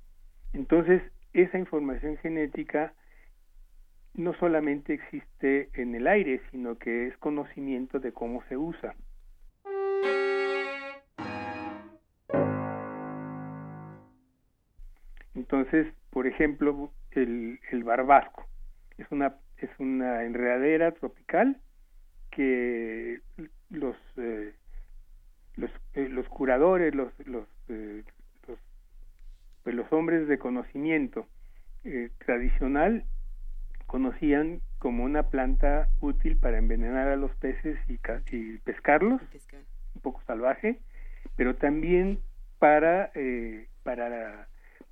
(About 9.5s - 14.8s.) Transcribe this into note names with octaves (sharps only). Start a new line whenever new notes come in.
G4
C#4
F2 G#2 B3 D#4 E4 G#5
G#1 C#5